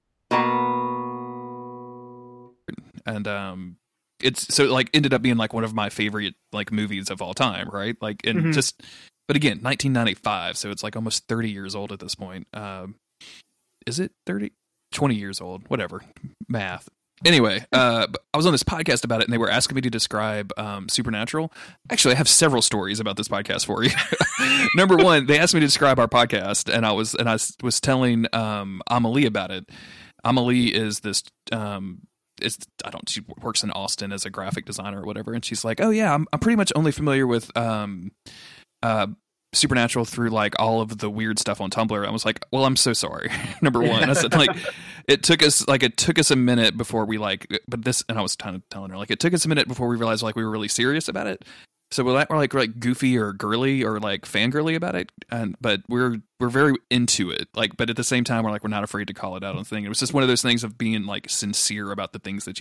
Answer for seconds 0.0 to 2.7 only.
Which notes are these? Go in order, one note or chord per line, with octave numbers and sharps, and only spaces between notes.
B2 A#3 B3 F#5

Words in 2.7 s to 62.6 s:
it, and um, it's so like ended up being like one of my favorite like movies of all time, right? Like and Mhm. just but again, 1995, so it's like almost 30 years old at this point. Um, is it 30? 20 years old, whatever. Math. Anyway, uh, I was on this podcast about it, and they were asking me to describe um, Supernatural. Actually, I have several stories about this podcast for you. Number one, they asked me to describe our podcast, and I was and I was telling um, Amelie about it. Amelie is this um, is I don't she works in Austin as a graphic designer or whatever, and she's like, oh yeah, I'm I'm pretty much only familiar with um, uh, Supernatural through like all of the weird stuff on Tumblr. I was like, well, I'm so sorry. Number one, I said like it took us like it took us a minute before we like, but this and I was kind of telling her like it took us a minute before we realized like we were really serious about it. So we're like we're like like goofy or girly or like fangirly about it, and but we're we're very into it. Like, but at the same time, we're like we're not afraid to call it out on the thing. It was just one of those things of being like sincere about the things that